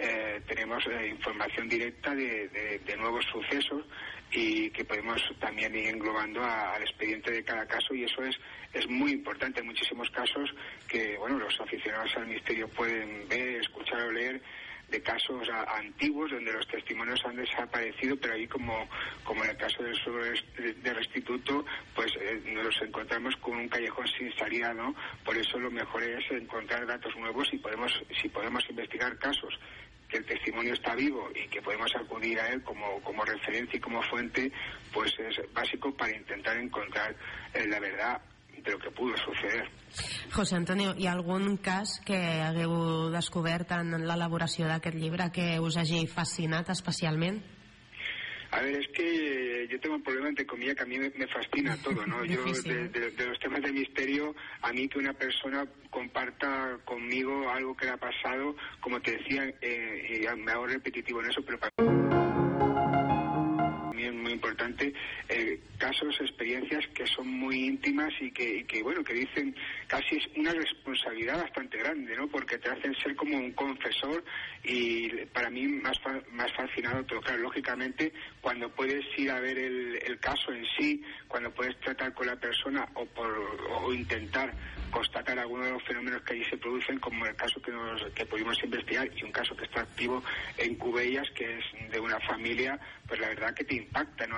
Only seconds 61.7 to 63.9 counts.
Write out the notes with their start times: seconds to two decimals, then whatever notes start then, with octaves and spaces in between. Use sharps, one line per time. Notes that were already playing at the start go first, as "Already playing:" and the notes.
61.78 A#3
61.87 C#3 F3
62.11 C#2 F4
62.36 C#3 F3
62.60 C#2 G#4
62.77 F5
62.85 C#3 F3
62.93 F5
63.09 D#2 G#5
63.35 D#3
63.59 D#2 F5